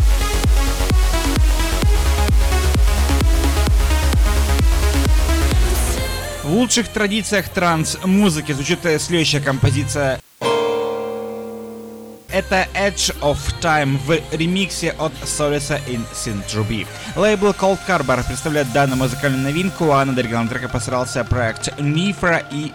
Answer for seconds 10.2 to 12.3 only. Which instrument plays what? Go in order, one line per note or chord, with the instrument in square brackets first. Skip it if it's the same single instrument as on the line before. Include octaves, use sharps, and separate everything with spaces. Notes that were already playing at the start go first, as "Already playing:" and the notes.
[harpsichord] D2 A2 C#3 A#3 C6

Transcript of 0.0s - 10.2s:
В лучших традициях транс-музыки звучит следующая композиция.